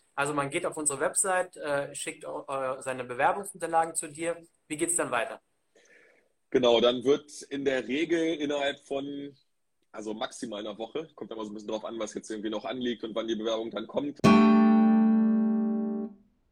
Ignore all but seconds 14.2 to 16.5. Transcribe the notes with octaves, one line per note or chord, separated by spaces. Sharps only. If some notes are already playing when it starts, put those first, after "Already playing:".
G3 A3 D4 G5